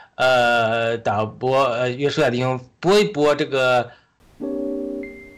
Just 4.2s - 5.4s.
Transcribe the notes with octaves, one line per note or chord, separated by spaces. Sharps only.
A#3 C4 D4 G4 A#4 C#5
C7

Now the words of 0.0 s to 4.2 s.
呃导播呃约书亚弟兄播一播这个